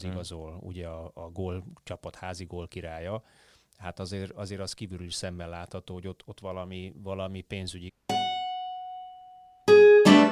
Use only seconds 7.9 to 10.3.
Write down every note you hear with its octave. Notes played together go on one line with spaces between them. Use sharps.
F#5
G#4
G3 A3 D4 B4 C#5 E5